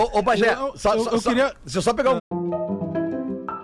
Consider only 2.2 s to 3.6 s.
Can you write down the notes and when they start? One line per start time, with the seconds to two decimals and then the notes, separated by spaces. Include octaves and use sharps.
2.31 F3
2.52 D#5
2.68 G2
2.81 E3
2.95 E4
3.12 C4
3.28 G3
3.48 E6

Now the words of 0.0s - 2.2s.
Ô, ô Bagé, Eu- só, eu- só- eu só- queria- se eu só pegar um